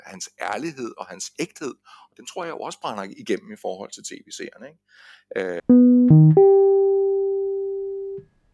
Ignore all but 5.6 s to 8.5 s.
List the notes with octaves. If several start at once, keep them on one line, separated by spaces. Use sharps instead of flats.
B3
D#3
G4